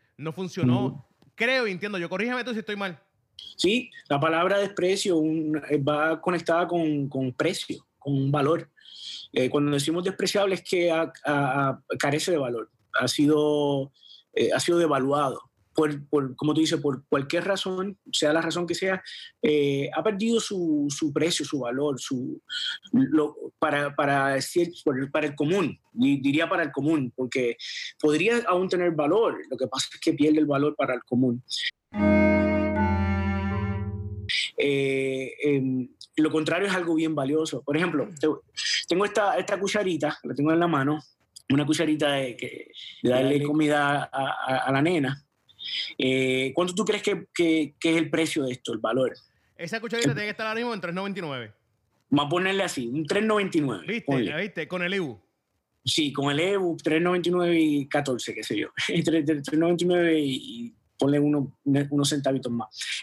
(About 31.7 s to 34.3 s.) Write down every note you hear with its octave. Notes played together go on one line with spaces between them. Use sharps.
F2 G#3 D#4
F2 G3 A5 F#6
G#2